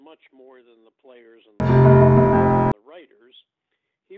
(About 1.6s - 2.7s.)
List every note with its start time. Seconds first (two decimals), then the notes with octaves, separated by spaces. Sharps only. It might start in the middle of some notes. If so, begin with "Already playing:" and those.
Already playing: F1
1.69 C3
1.85 F1
2.01 F1
2.17 F1
2.32 F2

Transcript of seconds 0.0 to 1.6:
much more than the players and